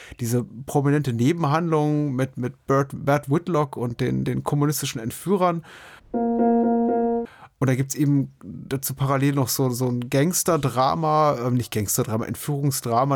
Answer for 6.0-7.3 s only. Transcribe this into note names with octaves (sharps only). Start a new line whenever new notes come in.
A#3
A#3
A#3
A#3